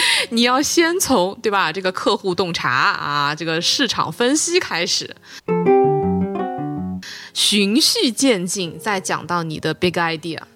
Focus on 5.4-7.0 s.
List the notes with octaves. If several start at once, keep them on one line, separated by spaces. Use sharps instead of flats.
F3 A4
C4 G4
D3
F#2
G3
F4
C4 F#4
D3
F#2